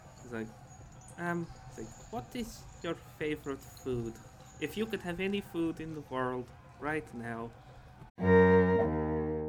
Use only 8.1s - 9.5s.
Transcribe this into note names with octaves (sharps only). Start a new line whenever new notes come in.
F#2 A#4
D#2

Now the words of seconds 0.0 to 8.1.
he's like, um, what is your favorite food? If you could have any food in the world right now,